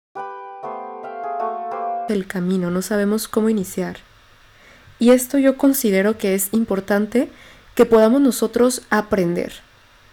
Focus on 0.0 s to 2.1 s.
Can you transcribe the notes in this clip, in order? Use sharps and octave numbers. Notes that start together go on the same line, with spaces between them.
G4 B4 G5 B5
A3 B3 G4 C5
E5 F5 G5
G#4
A3 A#3 F#4 A4
A#3 G4 B4 C5